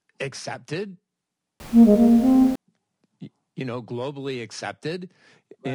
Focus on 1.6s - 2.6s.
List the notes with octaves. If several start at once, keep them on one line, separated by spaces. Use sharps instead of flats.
A#3
G#3
A#3
C4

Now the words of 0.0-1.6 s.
accepted,